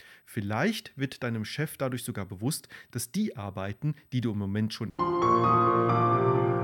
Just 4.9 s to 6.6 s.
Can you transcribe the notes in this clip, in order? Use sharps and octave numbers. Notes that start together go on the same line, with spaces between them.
F3 C6
A#2 C#6
F3 D#6
A#2
F3 D6
C3
F3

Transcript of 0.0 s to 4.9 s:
Vielleicht wird deinem Chef dadurch sogar bewusst, dass die Arbeiten, die du im Moment schon